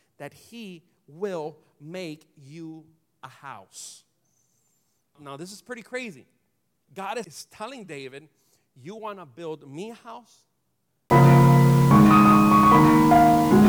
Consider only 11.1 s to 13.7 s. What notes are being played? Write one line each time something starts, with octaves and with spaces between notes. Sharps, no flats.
C#3 F3 A#3 B5
D#3 G#3 C#6
D#6
D#6
C#6
C#6
C#6
D#3 A#3 B5
F5
B2 G#3